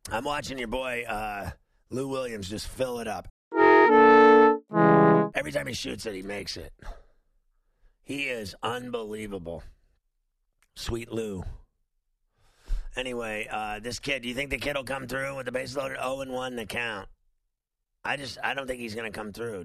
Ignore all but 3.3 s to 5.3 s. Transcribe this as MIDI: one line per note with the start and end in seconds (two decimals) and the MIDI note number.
3.55 3.88 64
3.55 3.88 66
3.55 3.88 68
3.55 3.88 70
3.88 4.53 58
3.88 4.53 62
3.88 4.53 69
4.73 5.23 49
4.73 5.23 52
4.73 5.23 55
4.73 5.23 56